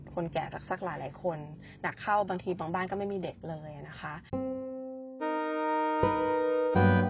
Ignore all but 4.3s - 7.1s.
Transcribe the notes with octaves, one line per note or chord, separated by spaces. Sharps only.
C4
D#4 A#4
B4
G2 F#3 A#3 B3 B4 G5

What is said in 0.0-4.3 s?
คนแก่สักหลายหลายคนหนักเข้าบางทีบางบ้านก็ไม่มีเด็กเลยนะคะ